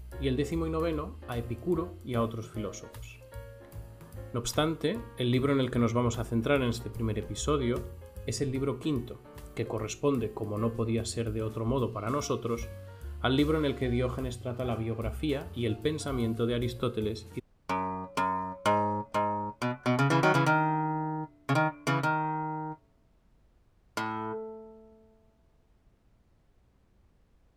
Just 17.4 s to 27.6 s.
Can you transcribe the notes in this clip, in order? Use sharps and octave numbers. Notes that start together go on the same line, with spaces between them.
F#2
F#2
G#2
G#2
B2
B2
C#3
C#3 E3
D#3 F#3
C#3 E3
D#3
C#3
D#3
C#3 E3
D#3
A2